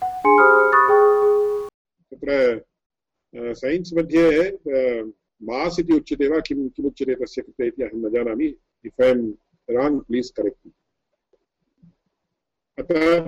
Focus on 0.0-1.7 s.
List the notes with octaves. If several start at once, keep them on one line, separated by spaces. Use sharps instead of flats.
F#5
D4 G#4 G#5 C6 C#7
G4 G#4 C5 B5 D#6 F6
B5 C#6 D#6 F#6 A6
G#4 G5 C#6
G#4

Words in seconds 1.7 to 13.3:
तत्र सैन्स् मध्ये मास् इति उच्यते वा किं किमुच्यते तस्य कृते इति अहं न जानामि if I am wrong please correct अतः